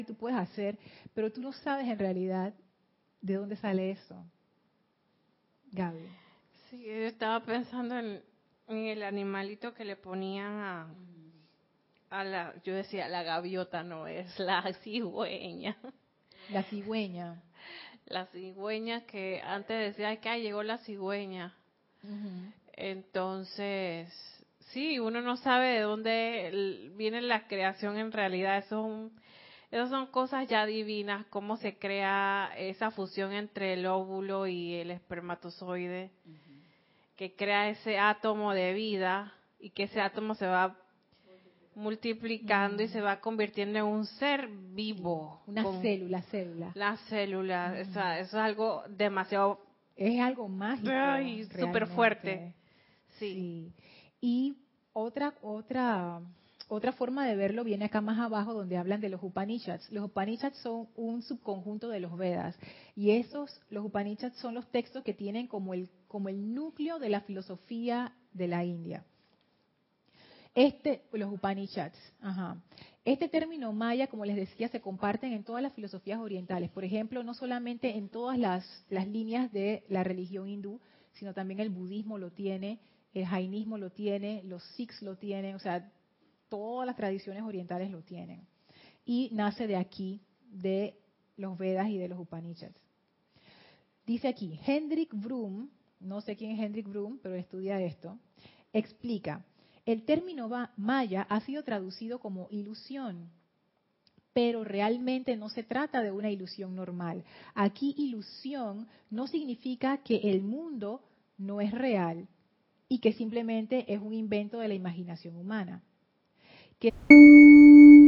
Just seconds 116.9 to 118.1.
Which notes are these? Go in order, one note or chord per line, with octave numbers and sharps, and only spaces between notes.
D4 C#7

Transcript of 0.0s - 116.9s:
y tú puedes hacer, pero tú no sabes en realidad de dónde sale eso. Gaby. Sí, yo estaba pensando en, el animalito que le ponían a, la, yo decía, la gaviota no es, la cigüeña. La cigüeña. La cigüeña que antes decía que llegó la cigüeña. Entonces, sí, uno no sabe de dónde viene la creación en realidad. Eso esas son cosas ya divinas, cómo se crea esa fusión entre el óvulo y el espermatozoide, que crea ese átomo de vida y que ese átomo se va multiplicando y se va convirtiendo en un ser vivo. Una célula, célula. La célula, eso es algo demasiado... Es algo mágico. y súper fuerte. Sí. Y otra, otra, otra forma de verlo viene acá más abajo donde hablan de los Upanishads. Los Upanishads son un subconjunto de los Vedas y esos, los Upanishads son los textos que tienen como el, como el núcleo de la filosofía de la India. Este, los Upanishads, ajá. Este término maya, como les decía, se comparten en todas las filosofías orientales. Por ejemplo, no solamente en todas las, las líneas de la religión hindú, sino también el budismo lo tiene, el jainismo lo tiene, los sikhs lo tienen, o sea, todas las tradiciones orientales lo tienen. Y nace de aquí, de los Vedas y de los Upanishads. Dice aquí, Hendrik Broom, no sé quién es Hendrik Broom, pero estudia esto, explica, el término maya ha sido traducido como ilusión, pero realmente no se trata de una ilusión normal. Aquí ilusión no significa que el mundo no es real, y que simplemente es un invento de la imaginación humana. Que